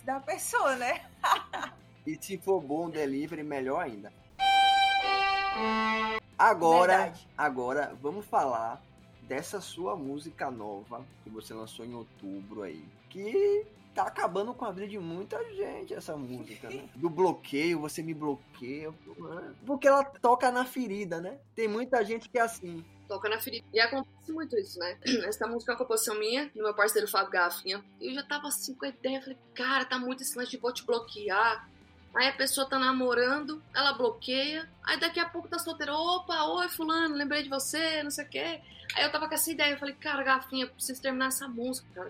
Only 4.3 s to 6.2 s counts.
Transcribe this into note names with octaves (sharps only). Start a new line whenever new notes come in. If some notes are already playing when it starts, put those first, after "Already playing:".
G5
G4
A3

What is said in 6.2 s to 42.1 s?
Agora, Verdade. agora vamos falar dessa sua música nova que você lançou em outubro aí, que tá acabando com a vida de muita gente essa música, né? Do bloqueio, você me bloqueia, porque ela toca na ferida, né? Tem muita gente que é assim. Toca na ferida. E acontece muito isso, né? Essa música é uma composição minha, do meu parceiro Fábio Garrafinha. E eu já tava assim com a ideia, falei, cara, tá muito esse lance de vou te bloquear. Aí a pessoa tá namorando, ela bloqueia. Aí daqui a pouco tá solteira, opa, oi fulano, lembrei de você, não sei o quê. Aí eu tava com essa ideia, eu falei, cara, Garrafinha, preciso terminar essa música, cara,